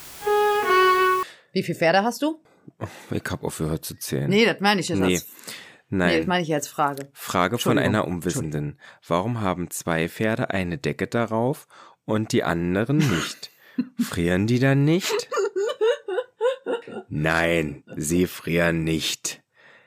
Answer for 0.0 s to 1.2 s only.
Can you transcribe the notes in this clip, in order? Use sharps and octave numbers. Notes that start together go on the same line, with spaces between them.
G#4
F#4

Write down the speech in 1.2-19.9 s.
Wie viele Pferde hast du? Ich habe aufgehört zu zählen. Nee, das meine ich jetzt nee. als Nein. Nee, das meine ich als Frage. Frage von einer Unwissenden. Warum haben zwei Pferde eine Decke darauf und die anderen nicht? frieren die dann nicht? Nein, sie frieren nicht.